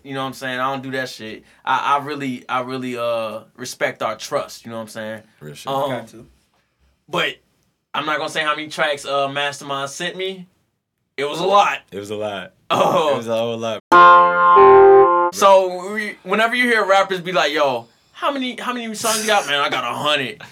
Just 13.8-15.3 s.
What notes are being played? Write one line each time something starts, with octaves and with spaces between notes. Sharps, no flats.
F3
G4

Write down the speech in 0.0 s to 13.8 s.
You know what I'm saying? I don't do that shit. I, I really I really uh respect our trust. You know what I'm saying? Real shit. Um, Got to. but I'm not gonna say how many tracks uh Mastermind sent me. It was a lot. it was a lot. Oh. It Oh, was a whole lot, bro.